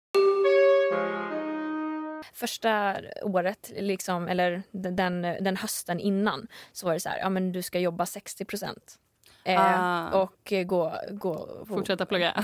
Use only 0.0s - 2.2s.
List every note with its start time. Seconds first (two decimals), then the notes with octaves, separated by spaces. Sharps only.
0.15 G4
0.45 C#5
0.90 F3 G#3
1.30 D#4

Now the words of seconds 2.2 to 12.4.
första året, liksom, eller den, den hösten innan, så var det så här, ja men du ska jobba 60 procent. Eh, Ah. Och gå, gå, Fortsätta plugga.